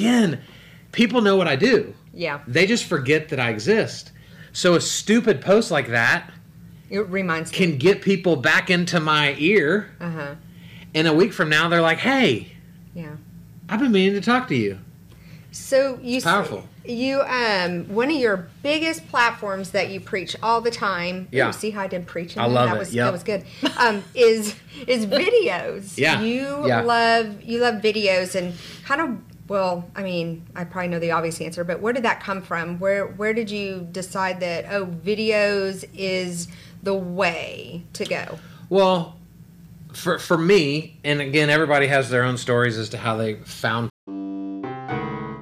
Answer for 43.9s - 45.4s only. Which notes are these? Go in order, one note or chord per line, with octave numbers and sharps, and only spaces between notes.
G2
C3
C#2 A2 D#3 F#5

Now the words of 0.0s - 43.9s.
again, people know what I do. yeah. They just forget that I exist. So a stupid post like that It reminds me. can get people back into my ear. Uh huh. And a week from now, they're like, hey, Yeah. I've been meaning to talk to you. So you s- powerful. You um one of your biggest platforms that you preach all the time. Yeah. Ooh, see how I did preaching. I love that it, Was, yep. That was good. Um, is is videos. Yeah, You yeah. love you love videos and kind of well, I mean, I probably know the obvious answer, but where did that come from? Where where did you decide that oh, videos is the way to go? Well, for for me, and again, everybody has their own stories as to how they found